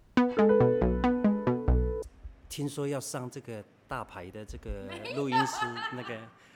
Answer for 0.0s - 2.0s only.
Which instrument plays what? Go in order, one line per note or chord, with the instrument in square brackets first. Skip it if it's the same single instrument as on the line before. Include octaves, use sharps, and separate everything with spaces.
[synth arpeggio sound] B3
[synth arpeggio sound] G#3 [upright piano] A4
[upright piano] B4
[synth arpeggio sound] B2
B1
B3
G#3
B2
B1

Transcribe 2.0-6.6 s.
听说要上这个大牌的这个录音师，那个